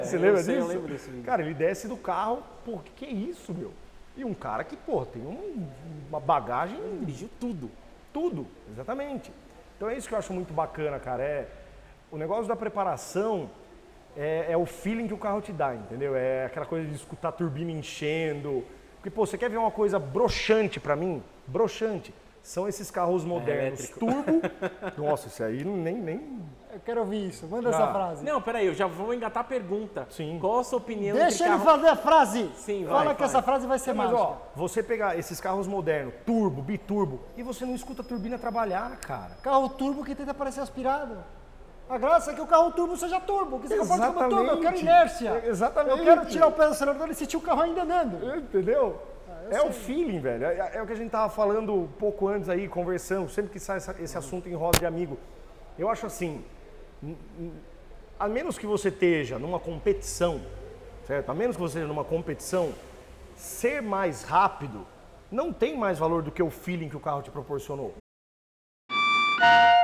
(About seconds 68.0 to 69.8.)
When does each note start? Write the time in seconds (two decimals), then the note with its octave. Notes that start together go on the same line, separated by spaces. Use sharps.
68.92 D6
69.40 F5 A#5 F#6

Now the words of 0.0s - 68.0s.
você lembra sei, eu disso? lembro desse vídeo. Cara, ele desce do carro, pô, que, que é isso, meu? E um cara que, pô, tem um- uma bagagem Dirigiu tudo. Tudo, exatamente. Então é isso que eu acho muito bacana, cara. É, o negócio da preparação é, é o feeling que o carro te dá, entendeu? É aquela coisa de escutar a turbina enchendo. Porque, pô, você quer ver uma coisa broxante pra mim? Broxante. São esses carros modernos elétrico. turbo. Nossa, isso aí nem. nem... Eu quero ouvir isso. Manda Já. essa frase. Não, peraí, eu já vou engatar a pergunta. Sim. Qual a sua opinião Deixa entre ele carro... fazer a frase. Sim, vai, Fala que vai. essa frase vai ser Mas, mágica. ó, você pegar esses carros modernos, turbo, biturbo, e você não escuta a turbina trabalhar, cara. Carro turbo que tenta parecer aspirado. A graça é que o carro turbo seja turbo. Que você pode como turbo. Eu quero Exatamente. inércia. Exatamente. Eu quero tirar o pé do acelerador e sentir o carro ainda andando. Entendeu? é o feeling, velho. É, é o que a gente tava falando um pouco antes aí, conversando, sempre que sai essa- esse assunto em roda de amigo. Eu acho assim, a menos que você esteja numa competição, certo? A menos que você esteja numa competição, ser mais rápido não tem mais valor do que o feeling que o carro te proporcionou.